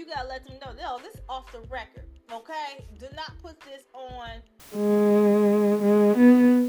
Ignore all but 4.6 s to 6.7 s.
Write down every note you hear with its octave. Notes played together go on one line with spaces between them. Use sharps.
G#3
G#3
B3